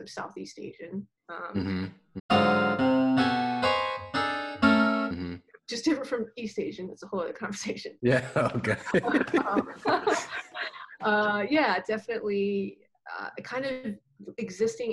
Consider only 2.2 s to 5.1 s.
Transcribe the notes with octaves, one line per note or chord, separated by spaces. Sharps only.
G#2 D3 F#3 F4 D#5 F5
C3
B2 F#4 G4 A4 G#5
B4 C5 D#5 G#5 A#5 C#6
D4 D#4 G#4 A4
A3 C#4 A4 A#4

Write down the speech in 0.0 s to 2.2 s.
I'm Southeast Asian. Um, Mm-hmm.